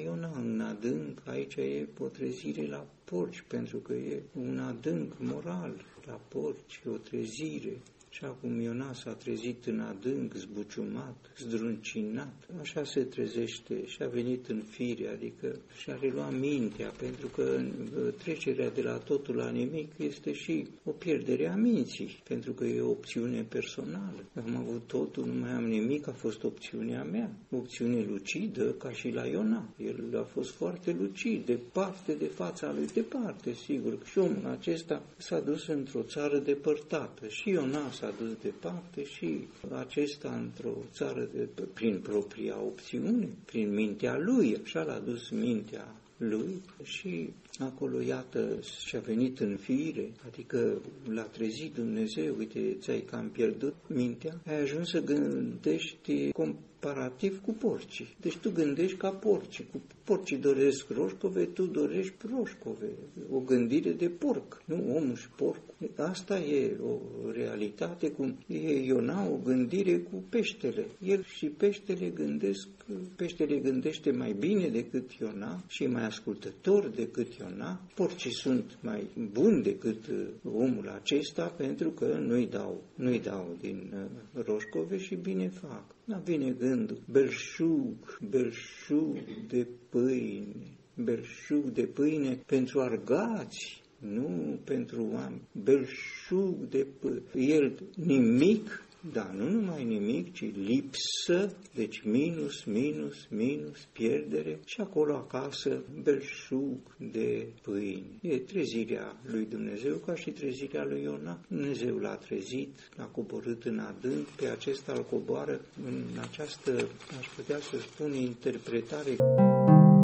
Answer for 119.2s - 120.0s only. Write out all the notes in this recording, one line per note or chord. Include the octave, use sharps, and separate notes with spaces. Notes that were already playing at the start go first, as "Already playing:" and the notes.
Already playing: C3 A#3
G3
D#3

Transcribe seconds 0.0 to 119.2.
Iona în adânc, aici e o trezire la porci, pentru că e un adânc moral la porci, o trezire și acum Iona s-a trezit în adânc, zbuciumat, zdruncinat. Așa se trezește și a venit în fire, adică și-a reluat mintea, pentru că trecerea de la totul la nimic este și o pierdere a minții, pentru că e o opțiune personală. Am avut totul, nu mai am nimic, a fost opțiunea mea, opțiune lucidă, ca și la Iona. El a fost foarte lucid, departe de fața lui, departe, sigur. Și omul acesta s-a dus într-o țară depărtată și Iona s-a s-a dus departe și acesta într-o țară de, prin propria opțiune, prin mintea lui, așa l-a dus mintea lui și acolo, iată, și-a venit în fire, adică l-a trezit Dumnezeu, uite, ți-ai cam pierdut mintea, ai ajuns să gândești comparativ cu porcii. Deci tu gândești ca porci. Cu porcii doresc roșcove, tu dorești roșcove. O gândire de porc, nu omul și porc. Asta e o realitate, cum e Iona o gândire cu peștele. El și peștele gândesc, peștele gândește mai bine decât Iona și mai ascultător decât Iona. Porcii sunt mai buni decât uh, omul acesta pentru că nu-i dau, nu-i dau din uh, roșcove și bine fac. Da, vine gândul, belșug, belșug de pâine, belșug de pâine pentru argați, nu pentru oameni, belșug de pâine. El nimic da, nu numai nimic, ci lipsă, deci minus, minus, minus, pierdere și acolo acasă belșug de pâine. E trezirea lui Dumnezeu ca și trezirea lui Iona. Dumnezeu l-a trezit, l-a coborât în adânc, pe acesta îl coboară în această, aș putea să spun, interpretare